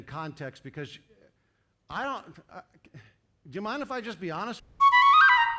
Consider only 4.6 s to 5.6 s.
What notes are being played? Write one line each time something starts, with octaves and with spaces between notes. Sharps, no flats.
C#6
B5
C#6
D#6
G6
B5
A#5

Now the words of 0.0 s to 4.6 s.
context because I don't, uh, do you mind if I just be honest